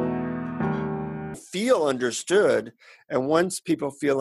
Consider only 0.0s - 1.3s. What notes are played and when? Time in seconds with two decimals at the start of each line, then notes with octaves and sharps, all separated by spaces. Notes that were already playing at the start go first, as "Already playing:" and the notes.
Already playing: E2 B2 A3 B3 D#4 F#4
0.60 D#2 D#3 G3 A3